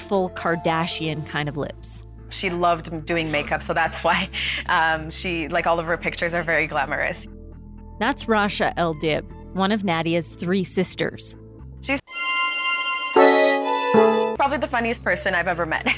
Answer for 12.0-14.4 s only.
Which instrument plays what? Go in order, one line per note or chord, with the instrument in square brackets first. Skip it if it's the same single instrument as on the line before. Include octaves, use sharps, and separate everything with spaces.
[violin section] C6 F6
[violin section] C#4 D#5 B6 [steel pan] F#4 A4
[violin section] B4 A5
[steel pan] A3 G#4